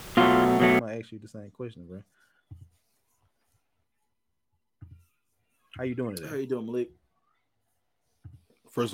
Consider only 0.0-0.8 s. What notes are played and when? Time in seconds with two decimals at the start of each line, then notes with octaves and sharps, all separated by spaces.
0.17 B2 F#3 A3 F4
0.60 B2 F#3 A3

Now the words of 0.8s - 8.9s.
gonna ask you the same question, bro. How you doing today? How you doing, Malik? First